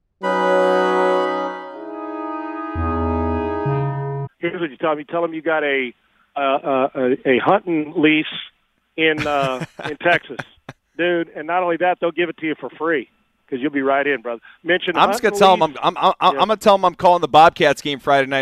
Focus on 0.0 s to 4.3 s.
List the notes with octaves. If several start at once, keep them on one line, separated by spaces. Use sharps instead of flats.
F#3 C#4 D#4 B4 B5
D#4 E4 G#4
E2
C#3